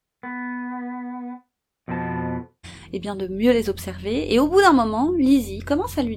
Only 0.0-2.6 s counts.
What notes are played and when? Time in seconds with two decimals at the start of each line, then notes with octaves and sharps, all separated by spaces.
0.23 B3
1.88 F2 B2 F3 B3 A5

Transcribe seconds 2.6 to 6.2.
eh bien de mieux les observer, et au bout d'un moment, Lizzie commence à lui